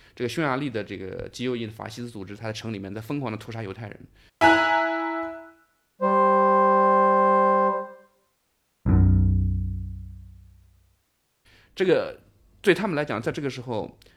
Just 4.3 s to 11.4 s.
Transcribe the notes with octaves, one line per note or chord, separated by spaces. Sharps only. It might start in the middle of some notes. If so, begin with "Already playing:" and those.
E4 G#5 A#5 F#6
G3 C5
B1 F#2